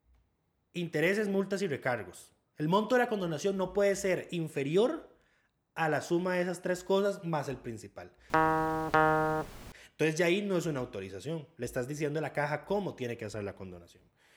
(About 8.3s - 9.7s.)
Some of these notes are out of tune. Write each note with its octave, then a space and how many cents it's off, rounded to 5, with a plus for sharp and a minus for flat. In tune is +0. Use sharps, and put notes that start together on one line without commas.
D#3 +30
D#3 +0